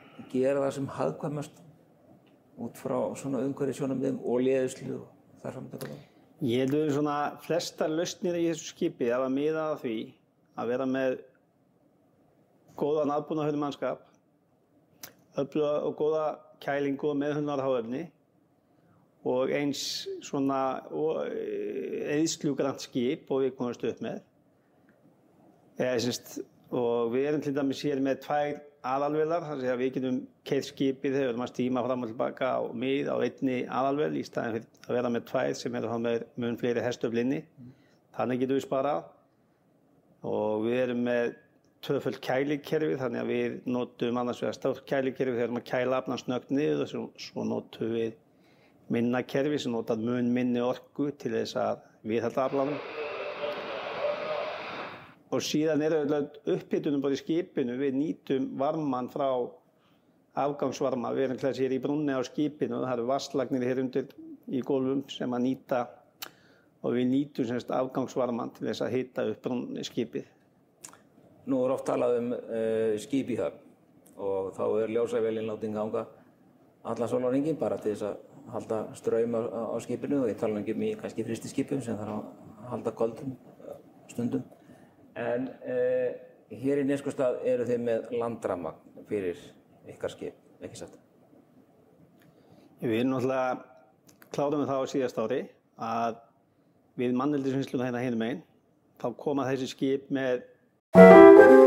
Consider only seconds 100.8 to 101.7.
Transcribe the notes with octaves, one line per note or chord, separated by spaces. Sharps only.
F#3 A#4 E5
E4 G4
G4 G#4 C5
C4